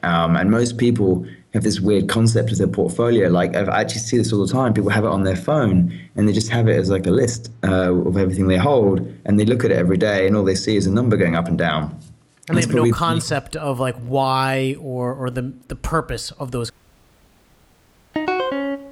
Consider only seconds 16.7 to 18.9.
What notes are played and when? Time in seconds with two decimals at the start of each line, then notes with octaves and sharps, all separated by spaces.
18.16 D#4
18.28 F#4
18.40 C5
18.52 C#4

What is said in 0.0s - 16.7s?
Um, and most people have this weird concept of their portfolio. Like, I actually see this all the time. People have it on their phone, and they just have it as like a list uh, of everything they hold, and they look at it every day, and all they see is a number going up and down. And they have no concept of like why or or the the purpose of those